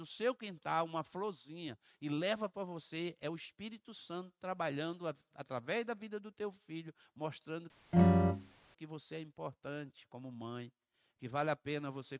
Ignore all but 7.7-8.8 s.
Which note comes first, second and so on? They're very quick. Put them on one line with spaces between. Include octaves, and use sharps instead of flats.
F3 F#2 G3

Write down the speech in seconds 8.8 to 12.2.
que você é importante como mãe, que vale a pena você